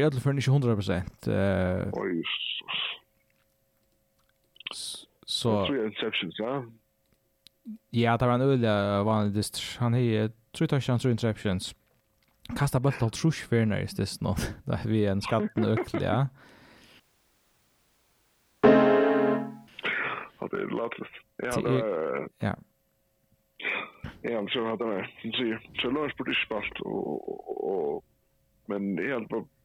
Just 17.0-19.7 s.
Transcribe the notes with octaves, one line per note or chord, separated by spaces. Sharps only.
C#3 A3 C4 D#4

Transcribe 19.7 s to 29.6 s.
Ja, det är lättast. Ja, det var... Ja. Ja, så hade han det. Så Lawrence borde spalt och men helt